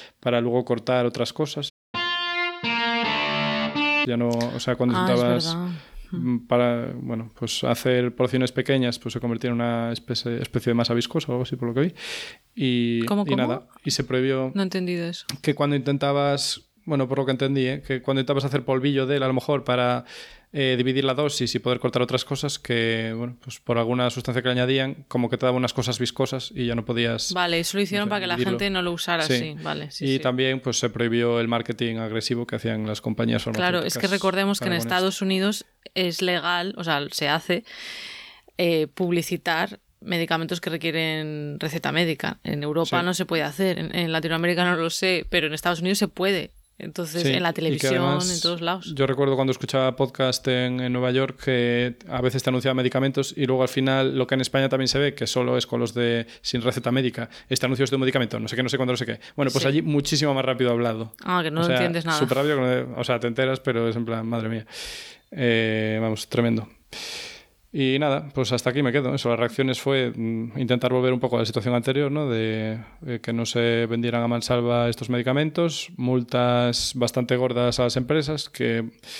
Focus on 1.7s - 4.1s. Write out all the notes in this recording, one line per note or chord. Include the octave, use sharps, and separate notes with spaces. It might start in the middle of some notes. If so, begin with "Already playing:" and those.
F4
A#3
A3 D4
D4